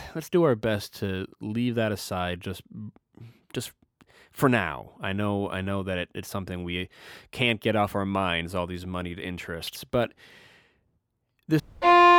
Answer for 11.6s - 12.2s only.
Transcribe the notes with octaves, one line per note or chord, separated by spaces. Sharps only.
F4